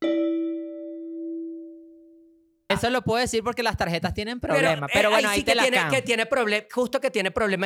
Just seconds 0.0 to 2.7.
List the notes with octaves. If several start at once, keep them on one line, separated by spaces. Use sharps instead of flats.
E4 D5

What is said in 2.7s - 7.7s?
Eso lo puedo decir porque las tarjetas tienen problemas. Pero, eh, bueno, ahí te que la tiene, que tiene problema, justo que tiene problema